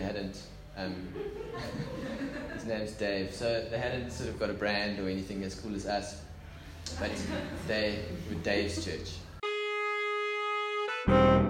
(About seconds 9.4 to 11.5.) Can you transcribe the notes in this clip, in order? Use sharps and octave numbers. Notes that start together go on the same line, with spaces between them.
G#4
A4 B4
E1 D#3 G3 C4